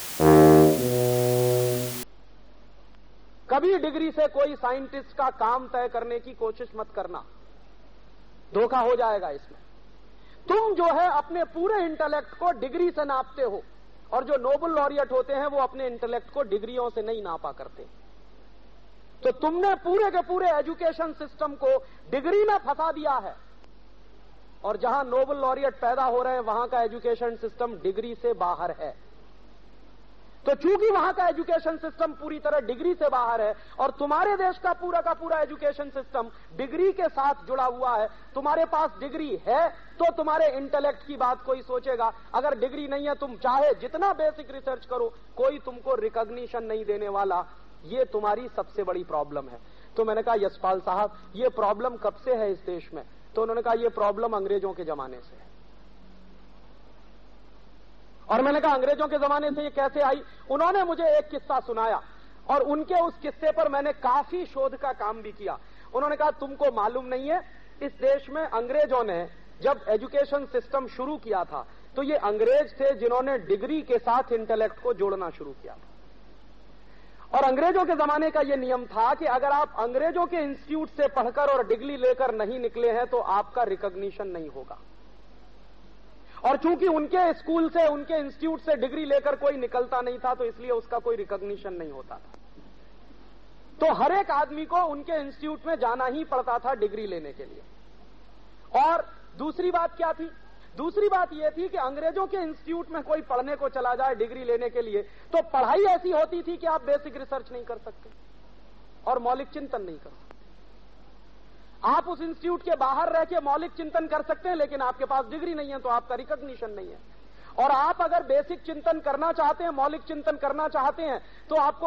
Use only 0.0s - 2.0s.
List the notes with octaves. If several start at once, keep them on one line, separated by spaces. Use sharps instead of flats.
D#2
B2